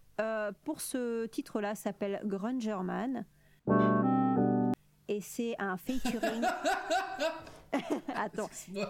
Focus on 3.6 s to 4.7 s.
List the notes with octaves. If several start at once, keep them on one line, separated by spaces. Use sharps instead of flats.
B2 G3 A3 D4 A4
C4
B2 G3 B3 D4 A4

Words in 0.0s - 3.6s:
euh, pour ce titre-là, s'appelle Grungerman.